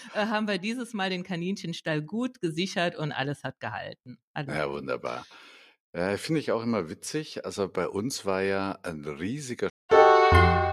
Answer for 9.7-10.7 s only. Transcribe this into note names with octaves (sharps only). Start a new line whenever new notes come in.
F#4 G4 A4 D#5 G5
F2 C6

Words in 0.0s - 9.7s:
äh, haben wir dieses Mal den Kaninchenstall gut gesichert und alles hat gehalten. Alles ja, wunderbar. Ja, finde ich auch immer witzig. Also bei uns war ja ein riesiger